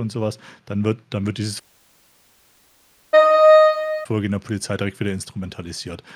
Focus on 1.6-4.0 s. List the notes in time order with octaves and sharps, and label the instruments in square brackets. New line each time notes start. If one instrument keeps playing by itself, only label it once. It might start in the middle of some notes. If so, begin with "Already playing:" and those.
[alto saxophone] D#5